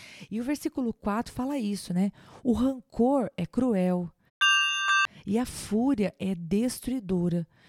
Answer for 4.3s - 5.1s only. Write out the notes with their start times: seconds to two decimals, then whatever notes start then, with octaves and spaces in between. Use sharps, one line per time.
4.41 D6 G6 F7
4.88 D6 G6